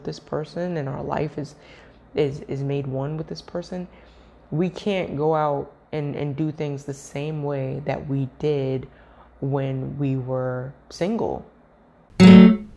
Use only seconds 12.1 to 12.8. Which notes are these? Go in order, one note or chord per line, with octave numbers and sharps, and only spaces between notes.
F#3 A3 A#3